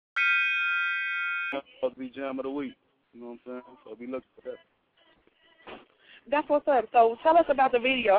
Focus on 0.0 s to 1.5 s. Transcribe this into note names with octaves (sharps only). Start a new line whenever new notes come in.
F6 G6 B6 C#7 D#7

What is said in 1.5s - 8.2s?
Jam, supposed to be Jam of the Week, you know what I'm saying? So be looking for that. That's what's up. So tell us about the video.